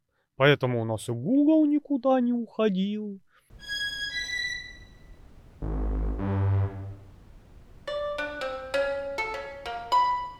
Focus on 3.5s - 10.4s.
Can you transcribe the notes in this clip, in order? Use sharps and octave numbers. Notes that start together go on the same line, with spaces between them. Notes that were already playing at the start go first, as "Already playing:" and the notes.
G#6
B6
G#1
G2
D5
D4
C4
C#4
A4
C#4
A#3
B5